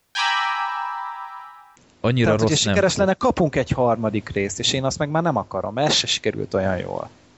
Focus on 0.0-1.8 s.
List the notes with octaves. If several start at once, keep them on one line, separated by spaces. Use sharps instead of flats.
G5 G#5 A#5 B5 D6 E6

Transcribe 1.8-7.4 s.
Annyira Tehát, rossz hogyha sikeres lenne, kapunk egy harmadik részt, és én azt meg már nem akarom, ez se sikerült olyan jól.